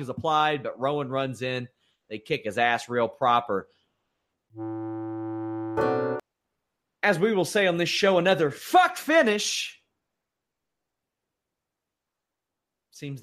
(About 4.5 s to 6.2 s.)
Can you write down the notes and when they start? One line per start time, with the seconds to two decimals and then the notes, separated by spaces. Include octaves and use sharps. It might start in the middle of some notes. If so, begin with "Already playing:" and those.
4.52 A2
5.77 B2 C4 D4 F#4 A4 A#4 C#5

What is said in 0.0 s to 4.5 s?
is applied, but Rowan runs in. They kick his ass real proper.